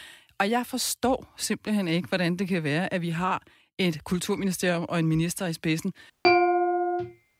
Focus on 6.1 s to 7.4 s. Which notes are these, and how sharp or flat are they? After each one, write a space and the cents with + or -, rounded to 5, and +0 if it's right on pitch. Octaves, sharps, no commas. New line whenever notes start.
F4 +0 F5 +40